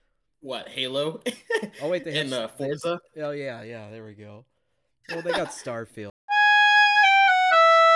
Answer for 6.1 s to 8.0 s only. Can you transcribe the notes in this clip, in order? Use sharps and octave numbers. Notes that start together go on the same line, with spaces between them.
G#5
G5
F#5
E5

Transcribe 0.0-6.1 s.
What Halo? Oh wait, they have and uh, Forza. Oh yeah, yeah. There we go. Well, they got Starfield.